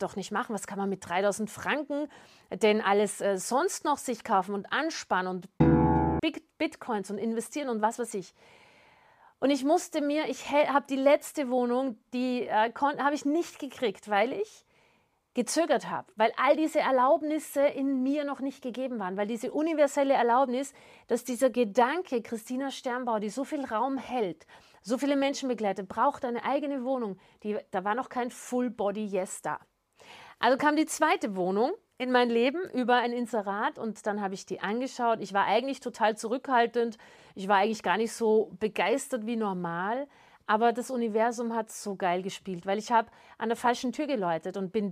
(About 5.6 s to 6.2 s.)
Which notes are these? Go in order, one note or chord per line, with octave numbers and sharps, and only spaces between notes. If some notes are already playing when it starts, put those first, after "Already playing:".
Already playing: D#2 C#3 E3 B3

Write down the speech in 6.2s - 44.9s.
Big Bitcoins und investieren und was weiß ich? Und ich musste mir, ich habe die letzte Wohnung, die äh, habe ich nicht gekriegt, weil ich gezögert habe, weil all diese Erlaubnisse in mir noch nicht gegeben waren, weil diese universelle Erlaubnis, dass dieser Gedanke, Christina Sternbau, die so viel Raum hält, so viele Menschen begleitet, braucht eine eigene Wohnung, die, da war noch kein Full Body Yes da. Also kam die zweite Wohnung in mein Leben über ein Inserat und dann habe ich die angeschaut. Ich war eigentlich total zurückhaltend, ich war eigentlich gar nicht so begeistert wie normal, aber das Universum hat so geil gespielt, weil ich habe an der falschen Tür geläutet und bin